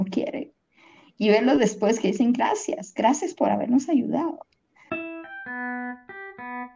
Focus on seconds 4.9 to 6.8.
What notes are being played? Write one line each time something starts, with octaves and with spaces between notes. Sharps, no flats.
E4
G5
B3
G4
B3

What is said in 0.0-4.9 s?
quiere. Y verlo después que dicen gracias, gracias por habernos ayudado.